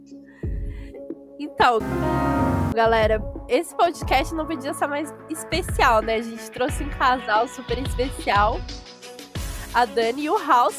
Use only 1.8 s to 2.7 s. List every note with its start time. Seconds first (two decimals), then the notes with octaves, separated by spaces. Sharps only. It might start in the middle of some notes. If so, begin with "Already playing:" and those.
Already playing: C#2 C3 F3 C4
1.92 F4
2.03 D#4
2.14 C#4
2.26 C4
2.37 F#1 F2 D#3 A#3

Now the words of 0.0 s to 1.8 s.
Então,